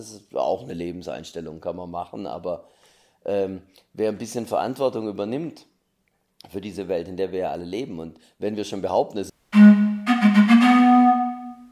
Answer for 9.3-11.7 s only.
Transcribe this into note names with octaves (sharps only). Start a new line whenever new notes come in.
G#3
B3
G#3
G#3
A#3
B3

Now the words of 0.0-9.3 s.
das ist auch eine Lebenseinstellung, kann man machen, aber ähm, wer ein bisschen Verantwortung übernimmt für diese Welt, in der wir ja alle leben und wenn wir schon behaupten, es